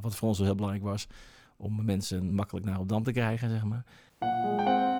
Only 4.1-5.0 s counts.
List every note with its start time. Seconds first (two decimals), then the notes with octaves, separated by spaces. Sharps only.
4.21 A#2 F#5
4.44 G#3
4.59 G5
4.66 C4 F#5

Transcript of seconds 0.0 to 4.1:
Wat voor ons heel belangrijk was om mensen makkelijk naar Opdam te krijgen, zeg maar.